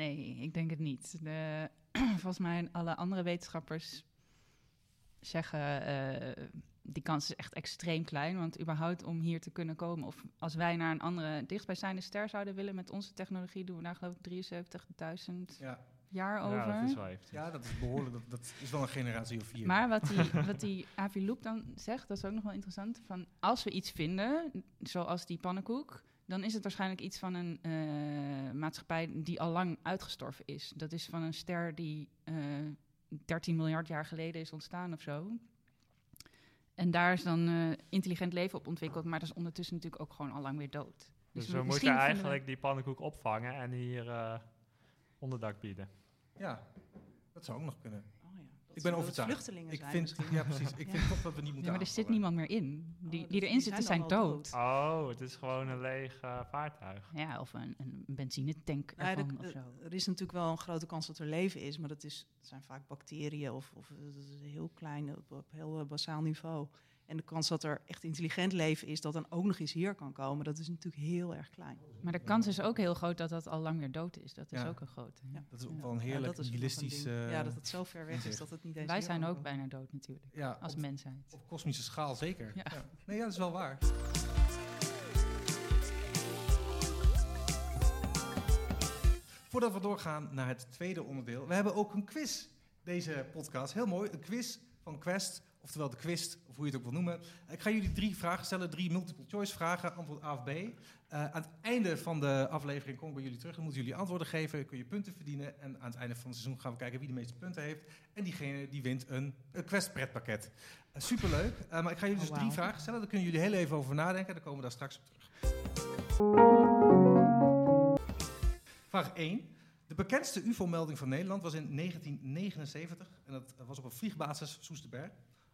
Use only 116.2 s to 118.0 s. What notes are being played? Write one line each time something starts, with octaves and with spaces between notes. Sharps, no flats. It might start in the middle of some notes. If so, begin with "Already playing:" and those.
Already playing: G#3
G#4
A#3 A#4
B3
A#3 A#4
G#4
C#3 F#3 F#4
B4
A#3 A#4
C#3
C#4 C#5
D#3 C#4 C#5